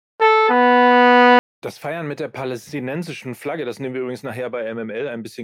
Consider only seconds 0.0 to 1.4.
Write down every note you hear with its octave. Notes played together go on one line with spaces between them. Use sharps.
A4
B3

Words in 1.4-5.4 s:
Das Feiern mit der palästinensischen Flagge, das nehmen wir übrigens nachher bei MML ein bisschen